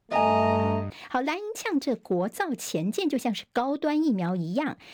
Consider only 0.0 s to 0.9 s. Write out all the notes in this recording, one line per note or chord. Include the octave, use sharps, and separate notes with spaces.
G2 A3 D#5 E5 G#5 A#5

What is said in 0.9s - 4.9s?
好，蓝营呛这国造前舰就像是高端疫苗一样，